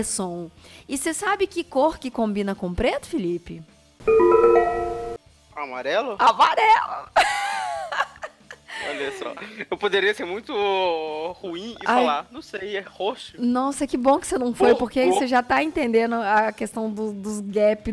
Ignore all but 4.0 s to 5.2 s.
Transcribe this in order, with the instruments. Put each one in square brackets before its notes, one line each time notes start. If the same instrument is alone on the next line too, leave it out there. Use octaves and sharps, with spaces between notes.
[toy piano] A4
F4
A#4
A#4
F5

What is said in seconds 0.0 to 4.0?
song. E você sabe que cor que combina com preto, Felipe?